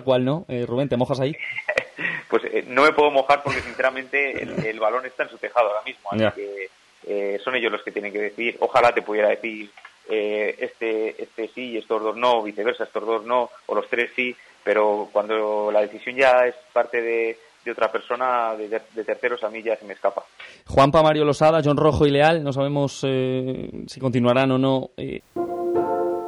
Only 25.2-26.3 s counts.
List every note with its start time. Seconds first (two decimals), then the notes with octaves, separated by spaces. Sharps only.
25.36 F4 C5 F5 C6
25.75 F4 A4 C5 F5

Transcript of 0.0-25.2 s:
¿Cuál no? Eh, Rubén, ¿te mojas ahí? pues eh, no me puedo mojar porque sinceramente el, el, balón está en su tejado ahora mismo, así ya. que eh, son ellos los que tienen que decir. Ojalá te pudiera decir eh, este, este sí y estos dos no, viceversa, estos dos no, o los tres sí, pero cuando la decisión ya es parte de, de otra persona, de, de, terceros, a mí ya se me escapa. Juanpa, Mario Losada, John Rojo y Leal, no sabemos eh, si continuarán o no eh,